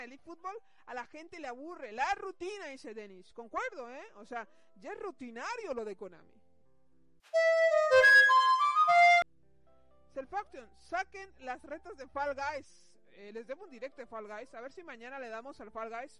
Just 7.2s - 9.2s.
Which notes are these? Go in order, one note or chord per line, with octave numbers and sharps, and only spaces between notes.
E5
D#5
C5
G#6
C6
D6
D#6
F5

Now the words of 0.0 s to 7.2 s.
El eFootball a la gente le aburre. La rutina, dice Dennis. Concuerdo, ¿eh? O sea, ya es rutinario lo de Konami.